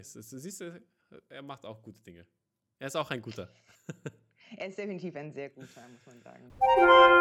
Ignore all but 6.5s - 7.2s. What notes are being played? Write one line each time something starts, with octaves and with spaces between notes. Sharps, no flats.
C5 G5
A#5
F4 G4 G5
C5 C6
F4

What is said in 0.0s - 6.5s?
Okay, siehst du, er macht auch gute Dinge. Er ist auch ein guter. Er ist definitiv ein sehr guter, muss man sagen.